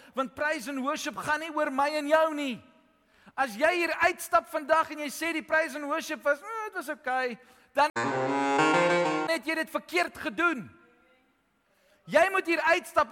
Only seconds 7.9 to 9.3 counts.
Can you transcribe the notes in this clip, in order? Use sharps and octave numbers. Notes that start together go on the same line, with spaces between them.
A#2
C#3
C3
C#3
D#3
F3
F3
D#3